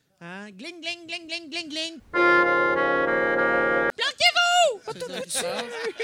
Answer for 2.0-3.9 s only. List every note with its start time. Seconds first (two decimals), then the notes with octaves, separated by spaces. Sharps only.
2.14 D#2 C#3 F3 F4
2.44 F4
2.74 C#4
3.06 A#3
3.36 A#3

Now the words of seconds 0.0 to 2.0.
Hein? Gling, gling, gling, gling, gling, gling.